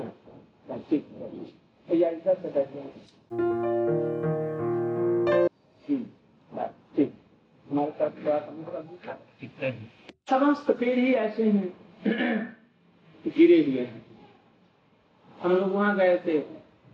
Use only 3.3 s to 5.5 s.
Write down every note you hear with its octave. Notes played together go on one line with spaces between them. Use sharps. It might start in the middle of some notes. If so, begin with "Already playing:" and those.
Already playing: A#2
F4
A#2
D5
D#3
D#3
A#2
F3
D5
F3 C5